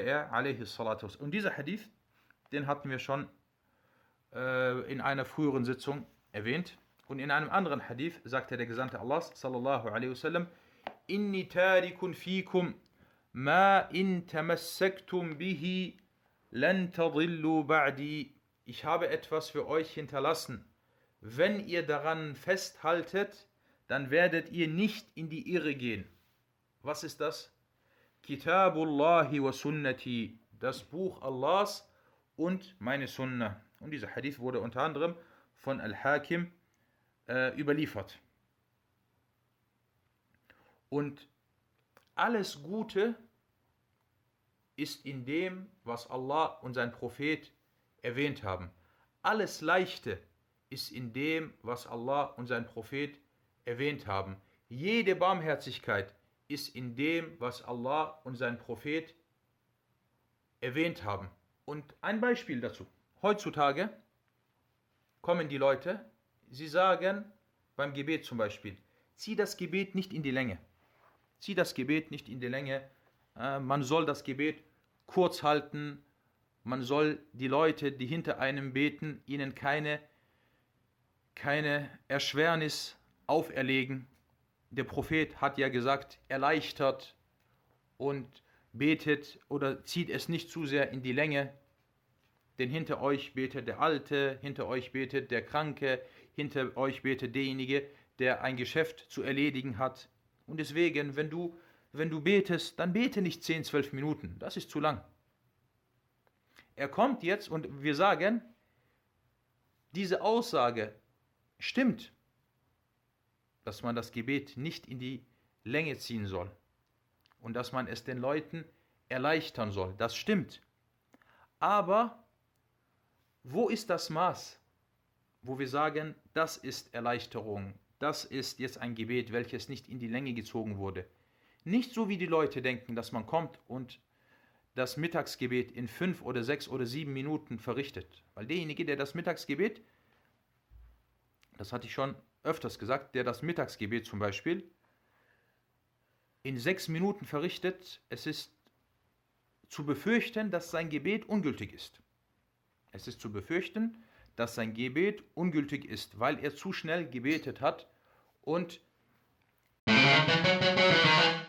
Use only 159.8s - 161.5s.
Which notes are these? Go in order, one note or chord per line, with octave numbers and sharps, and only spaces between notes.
A2
C3
C#3
D#3
E3
F#3
F#3
F#3
E3
D#3
E3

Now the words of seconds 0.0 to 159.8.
er, alaihi salatu Und dieser Hadith, den hatten wir schon äh, in einer früheren Sitzung erwähnt. Und in einem anderen Hadith sagte der Gesandte Allah, sallallahu alaihi wasallam, Inni tarikun fikum ma in tamassaktum bihi lan tadillu ba'di. Ich habe etwas für euch hinterlassen. Wenn ihr daran festhaltet, dann werdet ihr nicht in die Irre gehen. Was ist das? Kitabullahi wa sunnati, das Buch Allahs und meine Sunna. Und dieser Hadith wurde unter anderem von Al-Hakim äh, überliefert. Und alles Gute ist in dem, was Allah und sein Prophet erwähnt haben. Alles Leichte ist in dem, was Allah und sein Prophet erwähnt haben. Jede Barmherzigkeit ist in dem, was Allah und sein Prophet erwähnt haben. Und ein Beispiel dazu. Heutzutage kommen die Leute, sie sagen beim Gebet zum Beispiel, zieh das Gebet nicht in die Länge. Zieh das Gebet nicht in die Länge. Äh, man soll das Gebet kurz halten. Man soll die Leute, die hinter einem beten, ihnen keine, keine Erschwernis auferlegen. Der Prophet hat ja gesagt, erleichtert und betet oder zieht es nicht zu sehr in die Länge. Denn hinter euch betet der Alte, hinter euch betet der Kranke, hinter euch betet derjenige, der ein Geschäft zu erledigen hat. Und deswegen, wenn du, wenn du betest, dann bete nicht 10, 12 Minuten. Das ist zu lang. Er kommt jetzt und wir sagen, diese Aussage stimmt, dass man das Gebet nicht in die Länge ziehen soll und dass man es den Leuten erleichtern soll. Das stimmt. Aber wo ist das Maß, wo wir sagen, das ist Erleichterung, das ist jetzt ein Gebet, welches nicht in die Länge gezogen wurde. Nicht so wie die Leute denken, dass man kommt und das Mittagsgebet in fünf oder sechs oder sieben Minuten verrichtet. Weil derjenige, der das Mittagsgebet, das hatte ich schon öfters gesagt, der das Mittagsgebet zum Beispiel in sechs Minuten verrichtet, es ist zu befürchten, dass sein Gebet ungültig ist. Es ist zu befürchten, dass sein Gebet ungültig ist, weil er zu schnell gebetet hat und